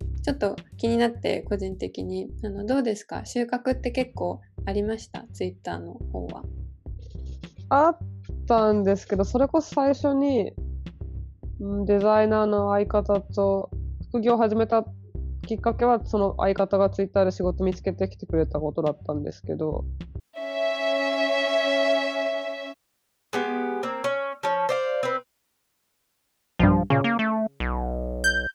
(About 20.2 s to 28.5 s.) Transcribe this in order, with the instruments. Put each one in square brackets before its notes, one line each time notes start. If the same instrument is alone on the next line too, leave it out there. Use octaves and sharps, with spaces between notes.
[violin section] C#4 E5
[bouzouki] G#3 B3 G4
A#3 C4
C#4
F3 C#4
C5 D5 F5
C4 B4
[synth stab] B1 G2 [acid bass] F3
[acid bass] A#2 [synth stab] C#3
[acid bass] A#3
A3
B1
[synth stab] G6